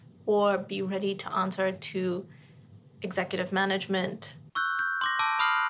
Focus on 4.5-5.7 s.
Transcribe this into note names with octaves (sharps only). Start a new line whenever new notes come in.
C#6 E6 F#6 G6
G6
C6 D6 A#6
A5 D6 E6 D7
A5 B5 D#6 F6 C7 F#7
F#6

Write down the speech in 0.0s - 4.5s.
or be ready to answer to executive management.